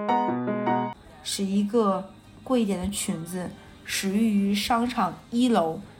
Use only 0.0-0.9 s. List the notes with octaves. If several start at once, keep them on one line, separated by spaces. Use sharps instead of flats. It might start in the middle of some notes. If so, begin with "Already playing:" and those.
Already playing: G#3
B3 F#5 A#5
B2
G#3
B2 F#5 A#5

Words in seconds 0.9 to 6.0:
是一个贵一点的裙子，始于于商场一楼，